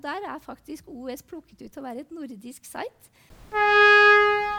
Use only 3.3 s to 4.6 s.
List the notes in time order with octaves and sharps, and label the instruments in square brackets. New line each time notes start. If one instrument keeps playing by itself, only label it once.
[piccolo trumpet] G#4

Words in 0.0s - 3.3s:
og Der er faktisk OS plukket ut til å være et nordisk site.